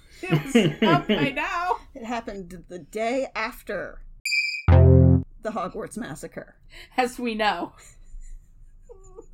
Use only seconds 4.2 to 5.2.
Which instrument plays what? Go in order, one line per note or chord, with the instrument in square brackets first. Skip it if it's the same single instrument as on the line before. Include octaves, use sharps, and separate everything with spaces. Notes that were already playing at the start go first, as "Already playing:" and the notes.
[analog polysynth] D7 D#7
F2 C3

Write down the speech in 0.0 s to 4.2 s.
It was out by now, It happened the day after